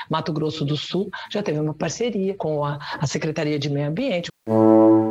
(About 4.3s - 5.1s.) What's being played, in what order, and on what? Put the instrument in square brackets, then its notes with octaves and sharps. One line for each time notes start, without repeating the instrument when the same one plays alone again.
[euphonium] A2 [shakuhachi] E4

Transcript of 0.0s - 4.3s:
Mato Grosso do Sul já teve uma parceria com a, a Secretaria de Meio Ambiente,